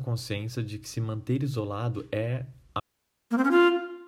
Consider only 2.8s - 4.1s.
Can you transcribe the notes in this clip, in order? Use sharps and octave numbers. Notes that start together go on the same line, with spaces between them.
A#3
C4
C#4
F4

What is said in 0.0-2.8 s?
consciência de que se manter isolado é a